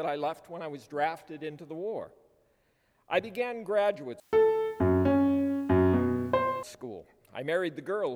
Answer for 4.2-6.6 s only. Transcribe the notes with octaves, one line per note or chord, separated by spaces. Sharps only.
A4
F#2
C#4
F#2
B2
C5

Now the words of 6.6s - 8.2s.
school. I married the girl